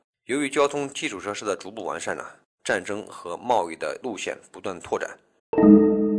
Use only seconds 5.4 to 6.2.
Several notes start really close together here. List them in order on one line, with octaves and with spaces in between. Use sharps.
A4 D#4 G#3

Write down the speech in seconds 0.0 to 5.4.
由于交通基础设施的逐步完善呢，战争和贸易的路线不断拓展，